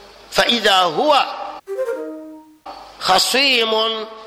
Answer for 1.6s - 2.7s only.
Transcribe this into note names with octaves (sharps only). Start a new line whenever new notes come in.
G4
C5
A#4
D#4